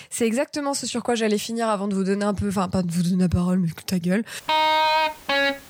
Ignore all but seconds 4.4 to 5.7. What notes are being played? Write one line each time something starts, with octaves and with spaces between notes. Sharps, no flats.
D#4
C#4